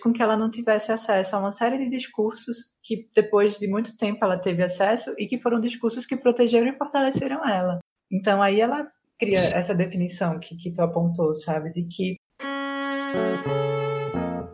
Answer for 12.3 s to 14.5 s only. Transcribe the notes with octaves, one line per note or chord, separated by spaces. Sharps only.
C#4
F#3 A3
C#3 C#4 A4
F2 A#3 D#5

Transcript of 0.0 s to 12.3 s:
com que ela não tivesse acesso a uma série de discursos que depois de muito tempo ela teve acesso e que foram discursos que protegeram e fortaleceram ela. Então aí ela cria essa definição que, que tu apontou, sabe, de que